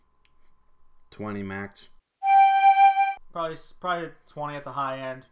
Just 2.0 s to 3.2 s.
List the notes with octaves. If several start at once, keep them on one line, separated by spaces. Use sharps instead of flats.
G5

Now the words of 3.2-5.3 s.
Probably probably twenty at the high end.